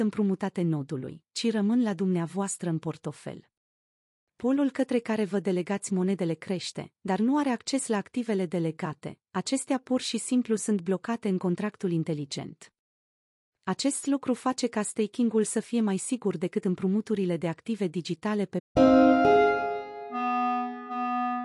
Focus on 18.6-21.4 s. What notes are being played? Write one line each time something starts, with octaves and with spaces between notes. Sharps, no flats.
C4 D#4 F5
G#4
B3
B3